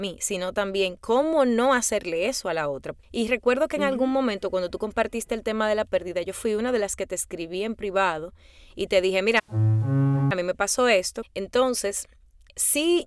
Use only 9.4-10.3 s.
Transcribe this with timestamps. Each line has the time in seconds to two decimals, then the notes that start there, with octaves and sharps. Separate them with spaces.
9.50 A2
9.86 C#3